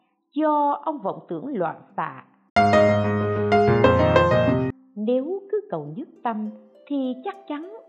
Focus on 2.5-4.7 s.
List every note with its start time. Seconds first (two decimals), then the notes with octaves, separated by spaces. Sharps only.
2.56 G#2 F5
2.73 G#2 D#5
2.88 G#2
3.04 G#2
3.21 G#3
3.36 G#3
3.52 G#3 F5
3.67 A#2
3.84 F2 C5
3.99 D#3 D#4
4.15 F3 C5
4.31 A#2 D#5
4.47 C3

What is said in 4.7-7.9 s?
nếu cứ cầu nhất tâm thì chắc chắn